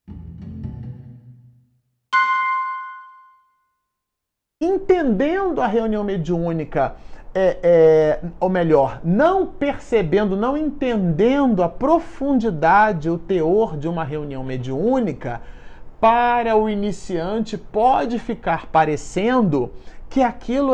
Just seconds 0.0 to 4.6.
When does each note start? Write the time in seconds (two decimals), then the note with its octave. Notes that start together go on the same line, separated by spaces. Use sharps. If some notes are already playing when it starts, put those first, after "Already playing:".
0.08 A#1 E2
0.38 F1 D2
0.63 B2
0.83 B2
2.13 C6 F#6 C7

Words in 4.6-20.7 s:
entendendo a reunião mediúnica é, é, ou melhor, não percebendo, não entendendo a profundidade, o teor de uma reunião mediúnica, para o iniciante pode ficar parecendo que aquilo